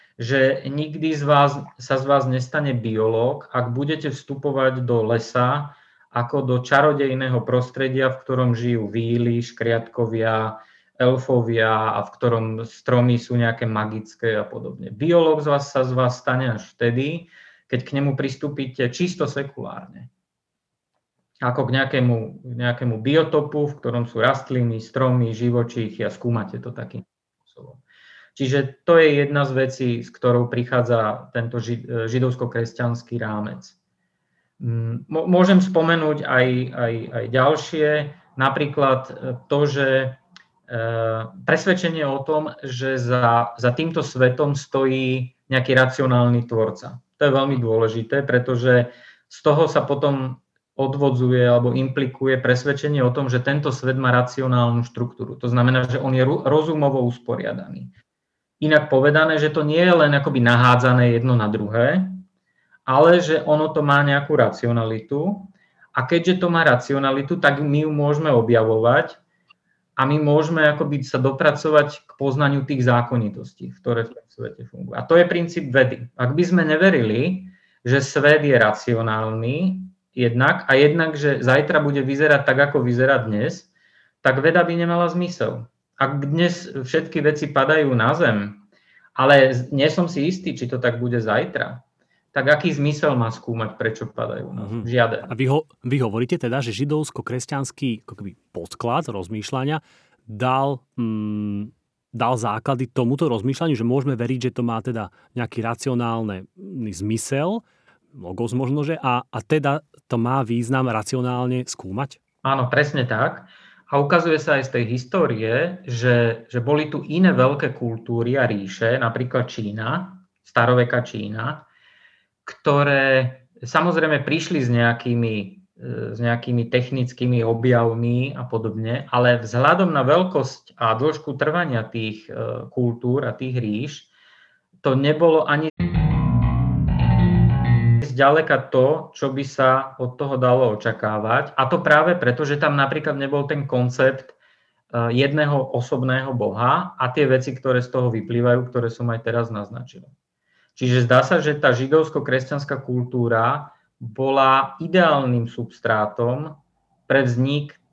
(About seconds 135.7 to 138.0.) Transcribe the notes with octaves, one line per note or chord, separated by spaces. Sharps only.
F2 F3
F#1 D#3
B1
A#2
B1
C#3
D#2
F1
A#1 F3
F#3
G#2 F3
A#1
B1
A#2